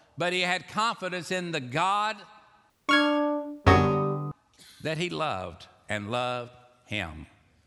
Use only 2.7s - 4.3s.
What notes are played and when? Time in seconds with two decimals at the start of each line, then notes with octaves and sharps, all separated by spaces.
2.89 D4 C#6 F6 G#6
3.66 F#2 D3 F#3 G3 B3 F#4 D#6